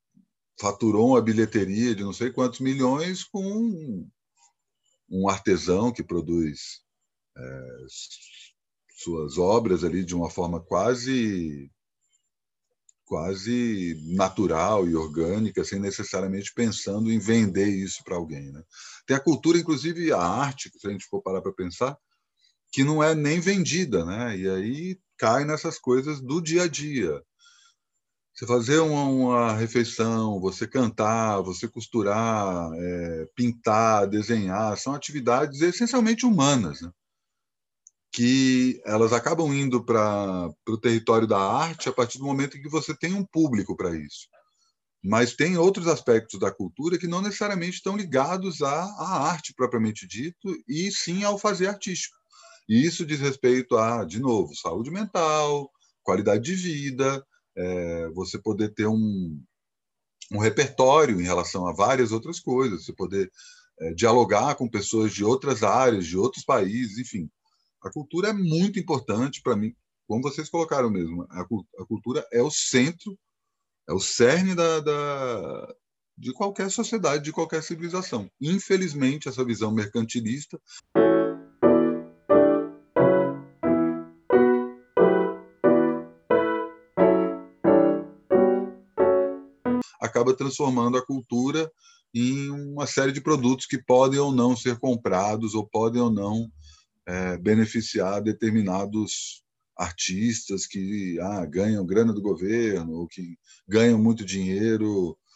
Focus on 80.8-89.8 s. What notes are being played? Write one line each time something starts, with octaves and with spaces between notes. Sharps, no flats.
E3 A3 C#4 F#4
E3 B3 F#4 A4 D5
E3 A3 D4 G4 D5
C#3 F#3 C#4 E4 B4
E3 B3 E4
B3 F#4 B4
F#3 A3 E4 G4 B4
E3 B3 F#4 B4 D5
A3 E4 B4
F#3 C#4 E4 A4 C#5
E3 G3 D4 A4 C#5
G3 B3 F#4 C#5
A3 C#4 F#4 A4
B3